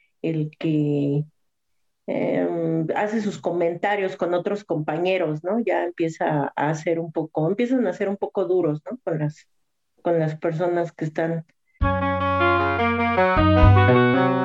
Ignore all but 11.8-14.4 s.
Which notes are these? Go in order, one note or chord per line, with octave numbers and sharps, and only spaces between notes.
F#2 C#4
C#4
C#4
F4
C#3
A#3
A#3
F#3
F#2 D#4
B3
G2
F#4
B2
F#4
C3 F#3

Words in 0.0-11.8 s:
el que em, hace sus comentarios con otros compañeros, ¿no? Ya empieza a hacer un poco, empiezan a ser un poco duros, ¿no? Con las, con las personas que están